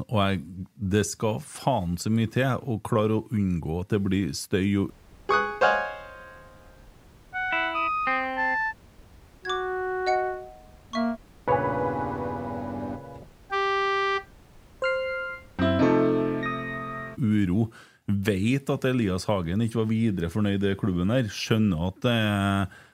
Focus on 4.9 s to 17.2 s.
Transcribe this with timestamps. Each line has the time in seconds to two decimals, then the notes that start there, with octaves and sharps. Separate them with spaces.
5.29 G#4 C#6 D#6 F#6
5.61 C5 C#5 D#5 F5 F#5 G#5
7.34 F#5
7.52 E4
7.74 D#6
8.07 C4
8.37 A5
9.45 F#4 D6 G#6
10.07 D#5 F#5 C#7
10.93 A#3 E5 C#6
11.48 E2 G2 A#2 C#3 B4 C#5 G#5
13.51 G4
14.82 C5 F6 C7
15.59 F#2 C4 E4
15.79 C3 F3 A3 D#4 A4
16.43 D#6 A#6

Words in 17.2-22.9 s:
uro. Vet at Elias Hagen ikke var videre fornøyd i klubben her. Skjønner at det er